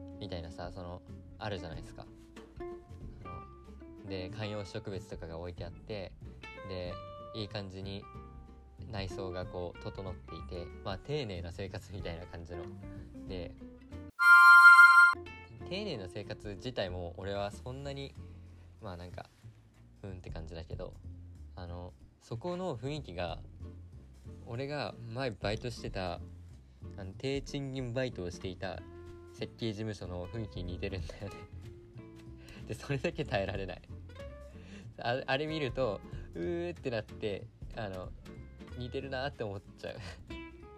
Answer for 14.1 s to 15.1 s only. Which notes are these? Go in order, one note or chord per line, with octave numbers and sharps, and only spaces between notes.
C6 D6 F6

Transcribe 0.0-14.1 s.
みたいなさそのあるじゃないですか。で観葉植物とかが置いてあってでいい感じに内装がこう整っていてまあ丁寧な生活みたいな感じので